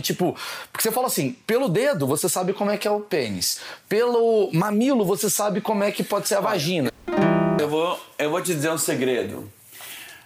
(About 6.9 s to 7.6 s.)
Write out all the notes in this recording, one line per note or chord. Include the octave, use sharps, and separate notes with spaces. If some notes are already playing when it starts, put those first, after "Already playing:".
E3 G3 D#4 F4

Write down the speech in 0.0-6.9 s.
Tipo, porque você fala assim, pelo dedo você sabe como é que é o pênis. Pelo mamilo você sabe como é que pode ser a vagina.